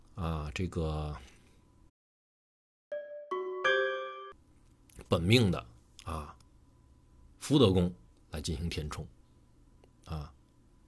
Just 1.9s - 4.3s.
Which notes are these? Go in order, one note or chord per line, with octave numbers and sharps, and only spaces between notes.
D5
F#4 C#6
G4 C5 D6 G6 G#6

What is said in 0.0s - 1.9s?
啊这个。